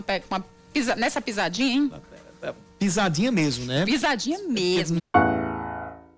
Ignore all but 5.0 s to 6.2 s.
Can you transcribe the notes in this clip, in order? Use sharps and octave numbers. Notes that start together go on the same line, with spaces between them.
A1 E2 F5 F#5 C#6 F#6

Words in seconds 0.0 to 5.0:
uma, com uma pisa, nessa pisadinha, hein? Pisadinha mesmo, né? Pisadinha mesmo,